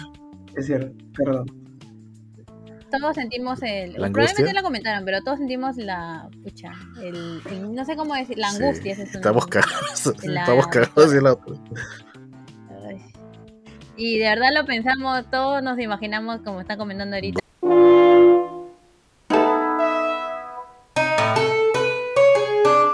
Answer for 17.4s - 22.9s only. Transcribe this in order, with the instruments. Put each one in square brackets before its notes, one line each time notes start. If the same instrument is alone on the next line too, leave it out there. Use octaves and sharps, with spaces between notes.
[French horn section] E3 D4 F4
[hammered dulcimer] B3 E4 [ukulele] D#4 A4
[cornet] E5
[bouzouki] D#4
A2
A4
B4
C#5
G#4
D4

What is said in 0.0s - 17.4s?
Es cierto, perdón. Todos sentimos el. ¿La probablemente lo comentaron, pero todos sentimos la. Pucha, el, el- no sé cómo decir, la angustia. es un- Estamos cagados. La- Estamos cagados la. Y de verdad lo pensamos, todos nos imaginamos como están comentando ahorita.